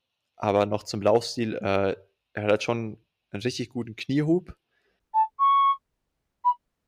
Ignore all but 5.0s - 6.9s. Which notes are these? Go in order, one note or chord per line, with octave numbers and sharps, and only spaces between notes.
A5
C#6
B5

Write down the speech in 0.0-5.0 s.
aber noch zum Laufstil, äh, er hat halt schon einen richtig guten Kniehub